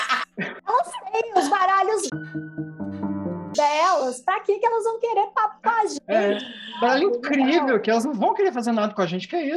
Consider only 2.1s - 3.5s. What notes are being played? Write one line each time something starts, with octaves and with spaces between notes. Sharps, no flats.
D#3 F#6
D#3
D#3
G2
G2
F3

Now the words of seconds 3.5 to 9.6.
delas. Pra que, que elas vão querer papar a gente? É, baralho incrível, que elas não vão querer fazer nada com a gente, que é